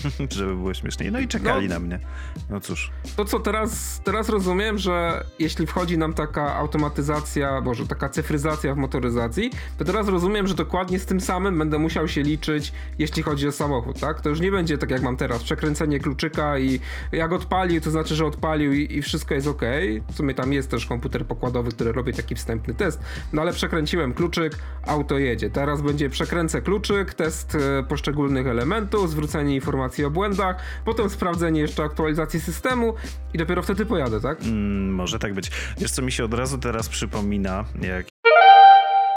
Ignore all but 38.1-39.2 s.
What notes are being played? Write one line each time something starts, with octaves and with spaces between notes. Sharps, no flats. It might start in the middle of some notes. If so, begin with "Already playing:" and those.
A#4
D#5
F5
G5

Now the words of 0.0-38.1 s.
żeby było śmieszniej. No i czekali no, na mnie. No cóż. To co, teraz, teraz rozumiem, że jeśli wchodzi nam taka automatyzacja, boże, taka cyfryzacja w motoryzacji, to teraz rozumiem, że dokładnie z tym samym będę musiał się liczyć, jeśli chodzi o samochód, tak? To już nie będzie tak jak mam teraz, przekręcenie kluczyka i jak odpalił, to znaczy, że odpalił i, i wszystko jest ok. W sumie tam jest jest też komputer pokładowy, który robi taki wstępny test, no ale przekręciłem kluczyk, auto jedzie. Teraz będzie przekręcę kluczyk, test e, poszczególnych elementów, zwrócenie informacji o błędach, potem sprawdzenie jeszcze aktualizacji systemu i dopiero wtedy pojadę, tak? Mm, może tak być. Wiesz co mi się od razu teraz przypomina, jak